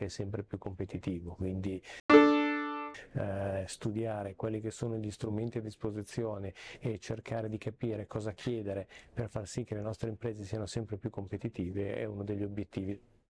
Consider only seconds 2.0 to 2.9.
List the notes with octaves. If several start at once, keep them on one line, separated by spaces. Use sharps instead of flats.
D4 A4